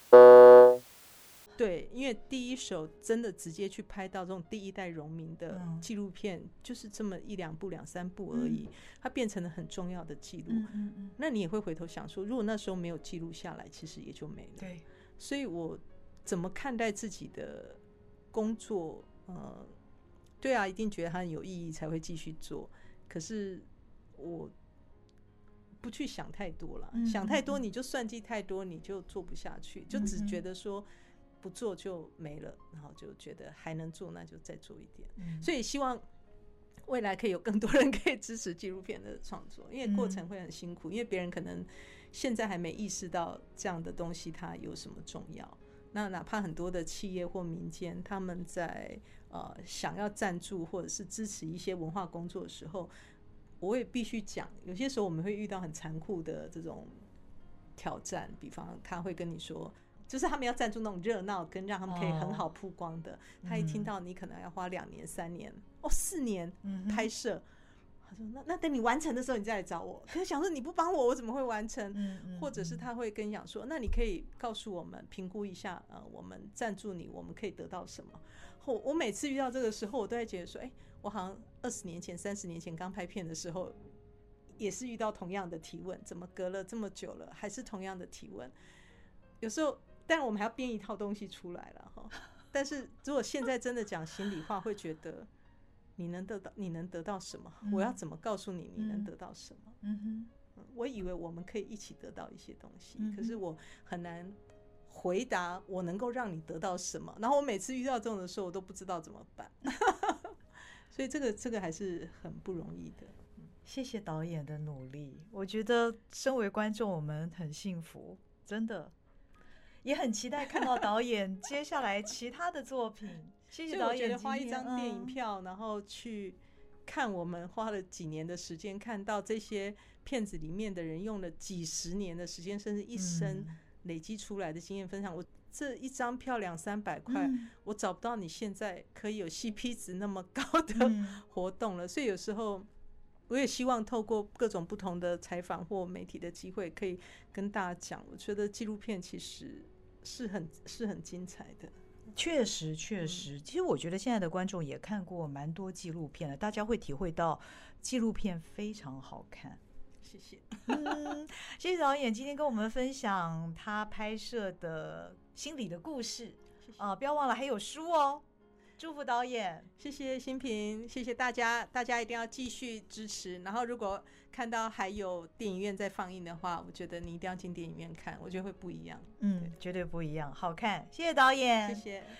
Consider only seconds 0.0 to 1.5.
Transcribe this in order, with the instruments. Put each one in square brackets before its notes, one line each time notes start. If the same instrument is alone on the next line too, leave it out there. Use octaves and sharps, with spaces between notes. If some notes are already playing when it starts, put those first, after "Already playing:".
[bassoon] B2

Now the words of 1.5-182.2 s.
对，因为第一手真的直接去拍到这种第一代农民的纪录片，嗯、就是这么一两部、两三部而已，嗯、它变成了很重要的记录。嗯嗯嗯，那你也会回头想说，如果那时候没有记录下来，其实也就没了。对，所以我怎么看待自己的工作？呃。对啊，一定觉得它很有意义才会继续做。可是我不去想太多了，嗯、想太多你就算计太多，你就做不下去，嗯、就只觉得说不做就没了，然后就觉得还能做，那就再做一点。嗯、所以希望未来可以有更多人可以支持纪录片的创作， 因为过程会很辛苦，嗯、因为别人可能现在还没意识到这样的东西它有什么重要。那哪怕很多的企业或民间，他们在呃想要赞助或者是支持一些文化工作的时候，我也必须讲，有些时候我们会遇到很残酷的这种挑战。比方他会跟你说，就是他们要赞助那种热闹跟让他们可以很好曝光的，他一听到你可能要花两年、三年、哦四年拍摄。那那等你完成的时候，你再来找我。可是想说你不帮我，我怎么会完成？嗯嗯、或者是他会跟你讲说，那你可以告诉我们评估一下，呃，我们赞助你，我们可以得到什么？我我每次遇到这个时候，我都在觉得说，哎、欸，我好像二十年前、三十年前刚拍片的时候，也是遇到同样的提问，怎么隔了这么久了，还是同样的提问？有时候，当然我们还要编一套东西出来了哈。但是如果现在真的讲心里话，会觉得。你能得到，你能得到什么？我要怎么告诉你，你能得到什么？嗯哼，我以为我们可以一起得到一些东西，可是我很难回答我能够让你得到什么。然后我每次遇到这种的时候，我都不知道怎么办。所以这个这个还是很不容易的。谢谢导演的努力，我觉得身为观众我们很幸福，真的也很期待看到导演接下来其他的作品。谢谢导演，花一张电影票，然后去看我们花了几年的时间，看到这些片子里面的人用了几十年的时间，甚至一生累积出来的经验分享。我这一张票两三百块，我找不到你现在可以有 CP 值那么高的 活动了，所以有时候。我也希望透过各种不同的采访或媒体的机会，可以跟大家讲，我觉得纪录片其实是很是很精彩的。确实，确实，其实我觉得现在的观众也看过蛮多纪录片了，大家会体会到纪录片非常好看。谢谢，嗯，谢谢导演今天跟我们分享他拍摄的心理的故事。啊、呃，不要忘了还有书哦。祝福导演，谢谢新平，谢谢大家，大家一定要继续支持。然后，如果看到还有电影院在放映的话，我觉得你一定要进电影院看，我觉得会不一样。嗯，绝对不一样，好看。谢谢导演，谢谢，